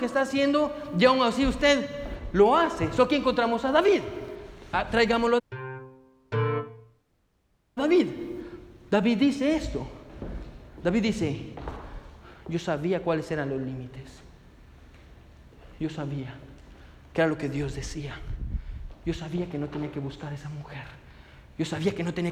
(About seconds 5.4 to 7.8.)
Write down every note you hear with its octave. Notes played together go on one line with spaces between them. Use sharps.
C3
A#2 D3